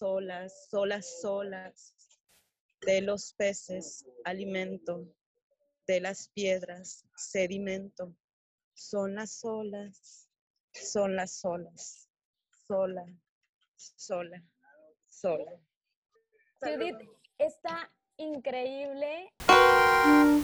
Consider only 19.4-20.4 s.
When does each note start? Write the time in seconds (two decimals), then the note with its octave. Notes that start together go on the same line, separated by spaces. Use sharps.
19.49 F#4 A#4 B4 G5 C6
20.04 D4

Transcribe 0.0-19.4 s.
solas, solas, solas de los peces, alimento, de las piedras, sedimento. Son las olas, son las olas, sola, sola, sola. Judith, está increíble,